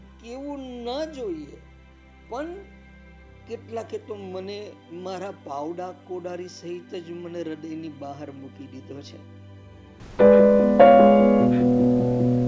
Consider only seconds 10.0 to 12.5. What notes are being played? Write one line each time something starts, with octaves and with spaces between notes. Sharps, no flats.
G#3 B4 D5
G#3
B3
B3 C#5 F5
G#3
B3
B2
B3
B2
B2
B2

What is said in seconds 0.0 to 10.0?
કેવું ન જોઈએ, પણ કેટલાકે તો મને મારા પાવડા કોડારી સહિત જ મને હૃદયની બહાર મૂકી દીધો છે.